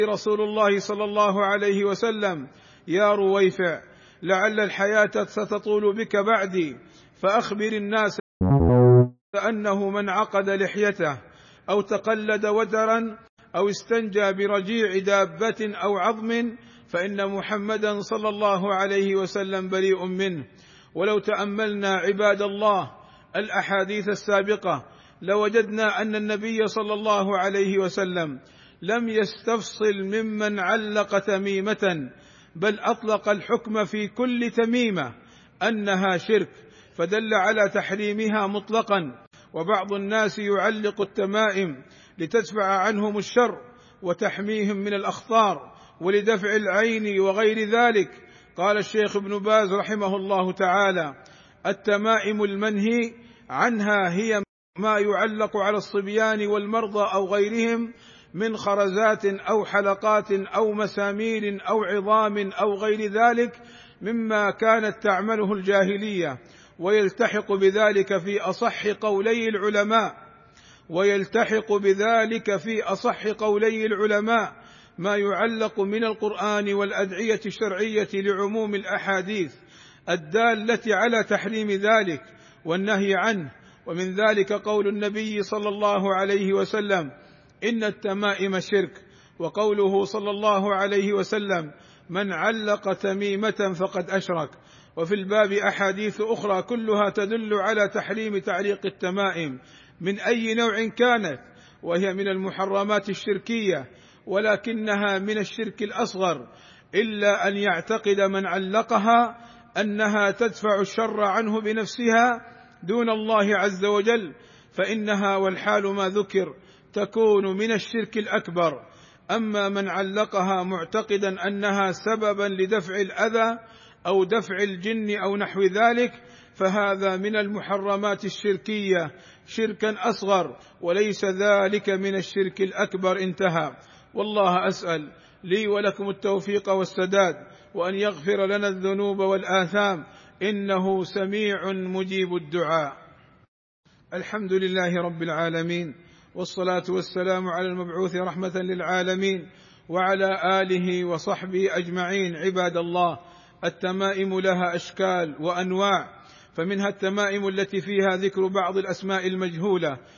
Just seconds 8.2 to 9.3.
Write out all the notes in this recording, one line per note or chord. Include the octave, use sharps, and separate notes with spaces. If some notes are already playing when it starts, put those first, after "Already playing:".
F#2
C#3
E2
B2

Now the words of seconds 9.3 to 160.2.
أنه من عقد لحيته أو تقلد وترا أو استنجى برجيع دابة أو عظم فإن محمدا صلى الله عليه وسلم بريء منه. ولو تأملنا عباد الله الأحاديث السابقة لوجدنا أن النبي صلى الله عليه وسلم لم يستفصل ممن علق تميمة بل أطلق الحكم في كل تميمة أنها شرك. فدل على تحريمها مطلقا. وبعض الناس يعلق التمائم لتدفع عنهم الشر وتحميهم من الأخطار ولدفع العين وغير ذلك. قال الشيخ ابن باز رحمه الله تعالى التمائم المنهي عنها هي ما يعلق على الصبيان والمرضى أو غيرهم من خرزات أو حلقات أو مسامير أو عظام أو غير ذلك مما كانت تعمله الجاهلية. ويلتحق بذلك في أصح قولي العلماء ويلتحق بذلك في أصح قولي العلماء ما يعلق من القرآن والأدعية الشرعية لعموم الأحاديث الدالة على تحريم ذلك والنهي عنه. ومن ذلك قول النبي صلى الله عليه وسلم إن التمائم شرك وقوله صلى الله عليه وسلم من علق تميمة فقد أشرك. وفي الباب أحاديث أخرى كلها تدل على تحريم تعليق التمائم من أي نوع كانت وهي من المحرمات الشركية ولكنها من الشرك الأصغر إلا أن يعتقد من علقها أنها تدفع الشر عنه بنفسها دون الله عز وجل فإنها والحال ما ذكر تكون من الشرك الأكبر. أما من علقها معتقدا أنها سببا لدفع الأذى أو دفع الجن أو نحو ذلك فهذا من المحرمات الشركية. شركا أصغر وليس ذلك من الشرك الأكبر. انتهى. والله أسأل لي ولكم التوفيق والسداد وأن يغفر لنا الذنوب والآثام. إنه سميع مجيب الدعاء. الحمد لله رب العالمين. والصلاة والسلام على المبعوث رحمة للعالمين وعلى آله وصحبه أجمعين. عباد الله التمائم لها أشكال وأنواع فمنها التمائم التي فيها ذكر بعض الأسماء المجهولة